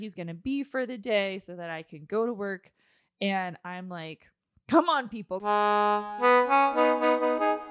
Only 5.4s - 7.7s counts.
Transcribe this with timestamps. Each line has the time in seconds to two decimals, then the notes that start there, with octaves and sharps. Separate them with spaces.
5.41 G#3
6.21 B3
6.48 C#4
6.74 B3 D#4
7.00 B3 D#4
7.20 B3 D#4
7.39 D#4 G#4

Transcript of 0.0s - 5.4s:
he's going to be for the day so that i can go to work. And i'm like come on people